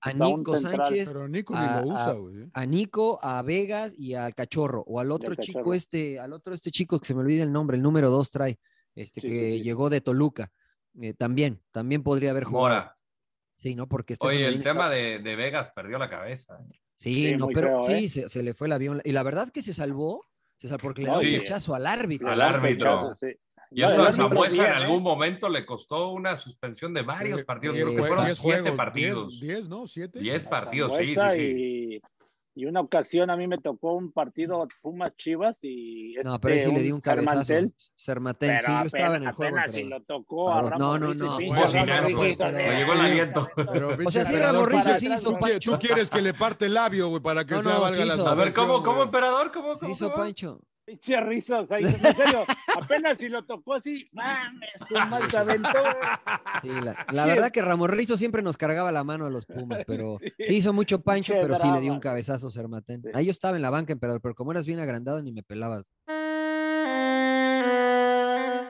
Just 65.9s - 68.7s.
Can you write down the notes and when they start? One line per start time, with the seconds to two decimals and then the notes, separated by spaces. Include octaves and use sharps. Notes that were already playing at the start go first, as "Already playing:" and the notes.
66.09 D#4
66.86 C4
67.61 B3
68.37 C4
68.48 B3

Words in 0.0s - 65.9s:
a Nico central. Sánchez, Pero Nico ni a, lo usa, a- güey. a Nico, a Vegas y al Cachorro o al otro chico Cachorro. este, al otro este chico que se me olvida el nombre, el número dos trae, este Sí, que sí, sí. llegó de Toluca. Eh, también, también podría haber jugado. Mora. Sí, ¿no? Porque Estefano Oye, el tema de, de Vegas perdió la cabeza. ¿eh? Sí, Sí, no, pero feo, sí, ¿eh? se, se le fue el avión. Y la verdad que se salvó, porque le No, dio un sí. rechazo al árbitro. Al árbitro. Sí. Y eso a bien, en ¿eh? algún momento le costó una suspensión de varios partidos. Creo que fueron siete diez- partidos. Diez, ¿no? ¿Siete? Diez partidos, sí, sí, sí. Y, una ocasión a mí me tocó un partido Pumas Chivas y No, pero ahí sí este, le di un cabezazo. Sermatén, pero sí, yo estaba en el apenas- juego. apenas pero- si lo tocó a No, Ramos no, no, pinche pero de- le llegó el aliento. Pero, O sea, sí, Ramos Ruiz tú sí quieres- hizo tú quieres- Pancho. Tú quieres que le parte el labio, güey, para que No, sea no, valga sí la. A ver, ¿cómo, cómo emperador? ¿Cómo, Se cómo, hizo? Pancho. Pinche risa, o sea, en serio, apenas si lo tocó así, mames, su mal aventó. Sí, la, verdad que Ramos Rizo siempre nos cargaba la mano a los Pumas, pero Sí. sí, hizo mucho Pancho, pero sí le dio un cabezazo Sermatén. Sí. Ahí yo estaba en la banca, emperador, pero como eras bien agrandado ni me pelabas.